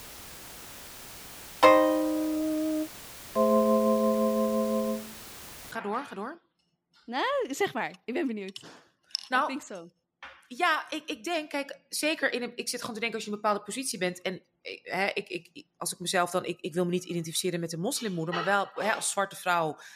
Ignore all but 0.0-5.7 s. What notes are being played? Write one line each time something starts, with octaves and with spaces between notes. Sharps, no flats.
G3 D#4 C5 D#5
A3 G#4 C5 E5 C6